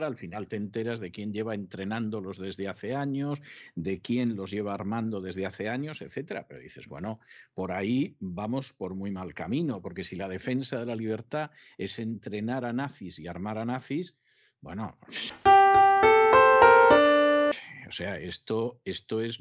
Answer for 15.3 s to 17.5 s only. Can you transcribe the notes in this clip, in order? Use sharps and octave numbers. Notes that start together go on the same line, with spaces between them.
G4
G4
A4
C5
A#4
D4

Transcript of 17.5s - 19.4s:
o sea, esto, esto es